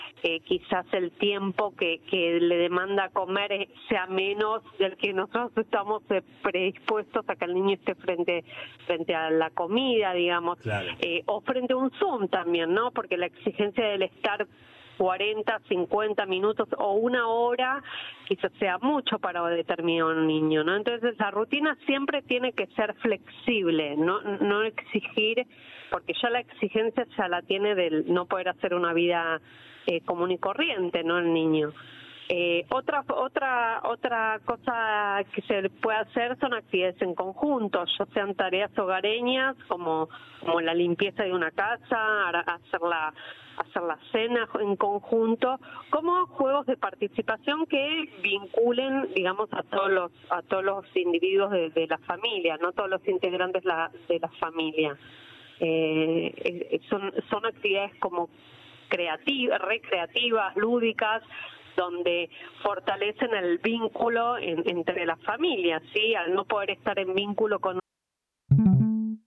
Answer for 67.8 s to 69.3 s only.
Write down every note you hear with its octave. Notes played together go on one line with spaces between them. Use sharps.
C#3
A3
F#3
C3
A3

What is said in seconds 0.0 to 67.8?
eh, quizás el tiempo que, que le demanda comer sea menos del que nosotros estamos eh, predispuestos a que el niño esté frente frente a la comida digamos eh, o frente a un zoom también no porque la exigencia del estar 40, 50 minutos o una hora quizás sea mucho para determinado niño, ¿no? Entonces la rutina siempre tiene que ser flexible, no, no exigir, porque ya la exigencia ya la tiene del no poder hacer una vida eh, común y corriente, ¿no? El niño. Eh, otra otra otra cosa que se puede hacer son actividades en conjunto, ya sean tareas hogareñas como como la limpieza de una casa, hacer la hacer la cena en conjunto, como juegos de participación que vinculen, digamos, a todos los a todos los individuos de, la familia, no todos los integrantes la, de la familia. Eh, son son actividades como creativas, recreativas, lúdicas, donde fortalecen el vínculo entre las familias, ¿sí? Al no poder estar en vínculo con